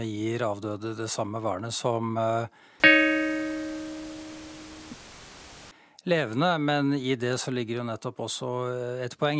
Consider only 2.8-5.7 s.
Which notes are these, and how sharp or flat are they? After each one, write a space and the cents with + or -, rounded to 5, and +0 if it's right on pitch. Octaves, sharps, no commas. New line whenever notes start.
D#4 +5 C#5 +0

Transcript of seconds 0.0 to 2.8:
gir avdøde det samme vernet som eh,